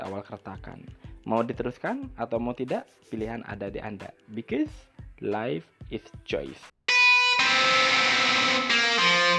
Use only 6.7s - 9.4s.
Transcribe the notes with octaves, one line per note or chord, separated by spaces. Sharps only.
B4
B3 C4
A#3
F3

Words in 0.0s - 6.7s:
awal keretakan. Mau diteruskan atau mau tidak, pilihan ada di Anda. Because life is choice.